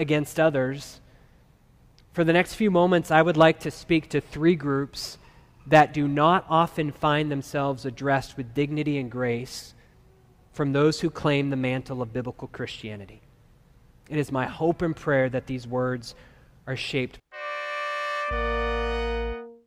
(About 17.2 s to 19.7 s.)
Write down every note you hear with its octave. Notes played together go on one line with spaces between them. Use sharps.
F#4 C5 D5 D6
A1 A#3 B3 D#5 F#5